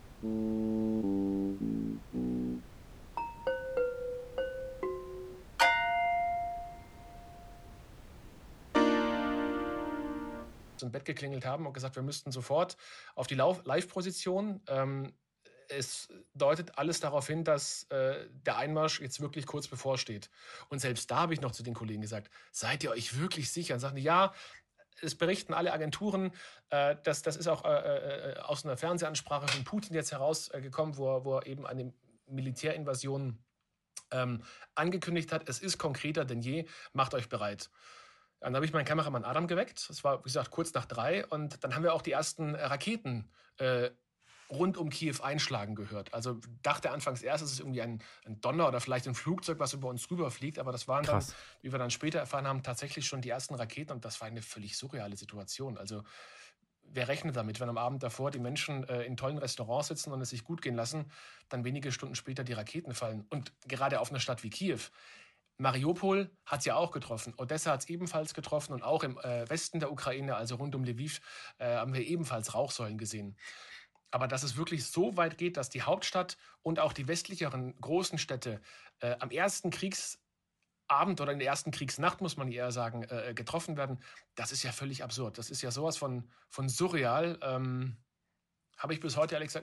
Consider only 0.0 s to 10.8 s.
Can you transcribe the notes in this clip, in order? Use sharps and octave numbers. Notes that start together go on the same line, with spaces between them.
A2
G2
A1
B1
A#5
C5
B4
C5
F#4
F5 A#5 F#6
A#3 D4 D#4 F4 A#4 D5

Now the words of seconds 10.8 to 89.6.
dem Bett geklingelt haben und gesagt, wir müssten sofort auf die Live-Position. Ähm, es deutet alles darauf hin, dass äh, der Einmarsch jetzt wirklich kurz bevorsteht. Und selbst da habe ich noch zu den Kollegen gesagt, seid ihr euch wirklich sicher? Und sagten, ja, es berichten alle Agenturen, äh, dass das ist auch äh, äh, aus einer Fernsehansprache von Putin jetzt herausgekommen, wo, er, wo er eben eine Militärinvasion ähm, angekündigt hat. Es ist konkreter denn je, macht euch bereit. Dann habe ich meinen Kameramann Adam geweckt. Das war, wie gesagt, kurz nach drei. Und dann haben wir auch die ersten Raketen äh, rund um Kiew einschlagen gehört. Also dachte anfangs erst, es ist irgendwie ein, ein, Donner oder vielleicht ein Flugzeug, was über uns rüberfliegt, aber das waren Krass. dann, wie wir dann später erfahren haben, tatsächlich schon die ersten Raketen und das war eine völlig surreale Situation. Also wer rechnet damit, wenn am Abend davor die Menschen äh, in tollen Restaurants sitzen und es sich gut gehen lassen, dann wenige Stunden später die Raketen fallen und gerade auf eine Stadt wie Kiew. Mariupol hat es ja auch getroffen. Odessa hat es ebenfalls getroffen und auch im äh, Westen der Ukraine, also rund um Lviv, äh, haben wir ebenfalls Rauchsäulen gesehen. Aber dass es wirklich so weit geht, dass die Hauptstadt und auch die westlicheren großen Städte äh, am ersten Kriegsabend oder in der ersten Kriegsnacht, muss man eher sagen, äh, getroffen werden, das ist ja völlig absurd. Das ist ja sowas von, von surreal. Ähm, Habe ich bis heute ehrlich gesagt